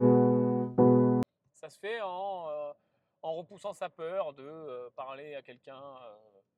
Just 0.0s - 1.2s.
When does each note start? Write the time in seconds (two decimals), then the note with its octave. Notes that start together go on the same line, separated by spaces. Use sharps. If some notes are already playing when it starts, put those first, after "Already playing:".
Already playing: B2 G#3 B3 F#4 B4
0.78 B2 G#3 B3 F#4 B4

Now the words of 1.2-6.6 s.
Ça se fait en, euh, repoussant sa peur de euh, parler à quelqu'un euh,